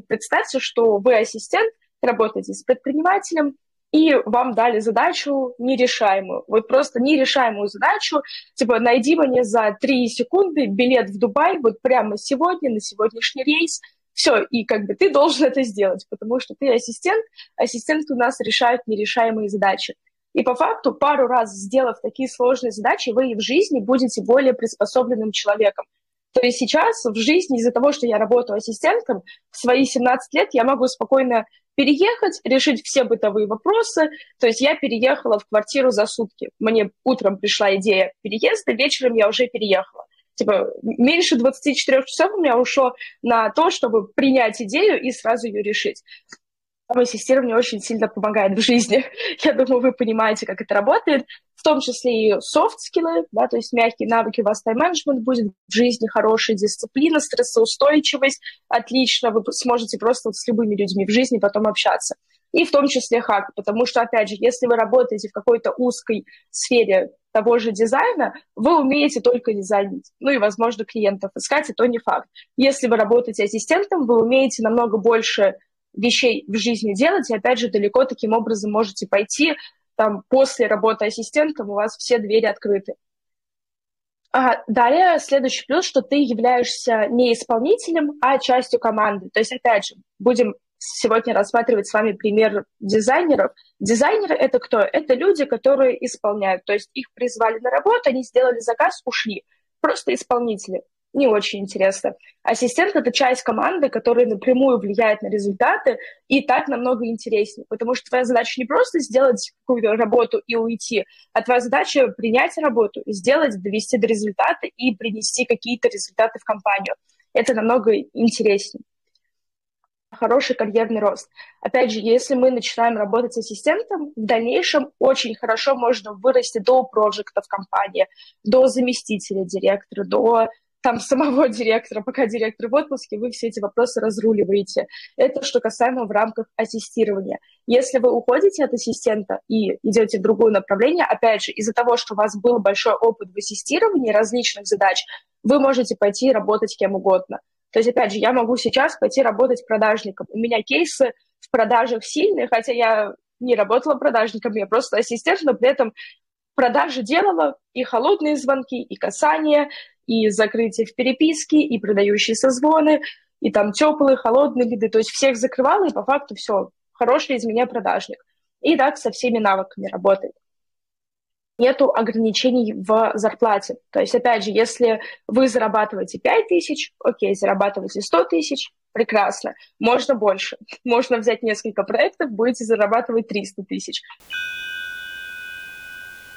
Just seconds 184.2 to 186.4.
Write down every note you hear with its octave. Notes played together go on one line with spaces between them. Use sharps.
F#6 G6 D#7 F#7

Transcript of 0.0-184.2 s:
Представьте, что вы ассистент, работаете с предпринимателем, и вам дали задачу нерешаемую. Вот просто нерешаемую задачу, типа, найди мне за 3 секунды билет в Дубай вот прямо сегодня, на сегодняшний рейс, все, и как бы ты должен это сделать, потому что ты ассистент, ассистент у нас решает нерешаемые задачи. И по факту, пару раз сделав такие сложные задачи, вы и в жизни будете более приспособленным человеком. То есть сейчас в жизни из-за того, что я работаю ассистентом, в свои 17 лет я могу спокойно переехать, решить все бытовые вопросы. То есть я переехала в квартиру за сутки. Мне утром пришла идея переезда, вечером я уже переехала. Типа меньше 24 часов у меня ушло на то, чтобы принять идею и сразу ее решить. Ассистирование очень сильно помогает в жизни. Я думаю, вы понимаете, как это работает в том числе и софт-скиллы, да, то есть мягкие навыки, у вас тайм-менеджмент будет в жизни, хорошая дисциплина, стрессоустойчивость, отлично, вы сможете просто вот с любыми людьми в жизни потом общаться. И в том числе хак, потому что, опять же, если вы работаете в какой-то узкой сфере того же дизайна, вы умеете только дизайнить. Ну и, возможно, клиентов искать, и то не факт. Если вы работаете ассистентом, вы умеете намного больше вещей в жизни делать, и, опять же, далеко таким образом можете пойти, там после работы ассистентом у вас все двери открыты. А далее следующий плюс, что ты являешься не исполнителем, а частью команды. То есть, опять же, будем сегодня рассматривать с вами пример дизайнеров. Дизайнеры— это кто? Это люди, которые исполняют. То есть их призвали на работу, они сделали заказ, ушли. Просто исполнители не очень интересно. Ассистент— это часть команды, которая напрямую влияет на результаты, и так намного интереснее, потому что твоя задача не просто сделать какую-то работу и уйти, а твоя задача принять работу, сделать, довести до результата и принести какие-то результаты в компанию. Это намного интереснее. Хороший карьерный рост. Опять же, если мы начинаем работать ассистентом, в дальнейшем очень хорошо можно вырасти до проекта в компании, до заместителя директора, до там самого директора, пока директор в отпуске, вы все эти вопросы разруливаете. Это что касаемо в рамках ассистирования. Если вы уходите от ассистента и идете в другое направление, опять же, из-за того, что у вас был большой опыт в ассистировании различных задач, вы можете пойти работать кем угодно. То есть, опять же, я могу сейчас пойти работать продажником. У меня кейсы в продажах сильные, хотя я не работала продажником, я просто ассистент, но при этом продажи делала и холодные звонки, и касания, и закрытие в переписке, и продающие созвоны, и там теплые, холодные лиды. То есть всех закрывала, и по факту все, хороший из меня продажник. И так со всеми навыками работает. Нету ограничений в зарплате. То есть, опять же, если вы зарабатываете 5 тысяч, окей, зарабатываете 100 тысяч, прекрасно. Можно больше. Можно взять несколько проектов, будете зарабатывать 300 тысяч.